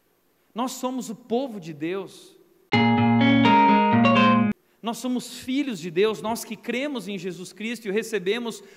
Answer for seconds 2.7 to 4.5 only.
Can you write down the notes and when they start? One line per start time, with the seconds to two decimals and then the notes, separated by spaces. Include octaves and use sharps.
2.73 A#2 G#4
2.98 A#2
3.21 C#4
3.45 G#3 A#4
3.69 G#3
3.93 A#2
4.05 C#5
4.15 G#3 C5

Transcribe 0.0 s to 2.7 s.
Nós somos o povo de Deus,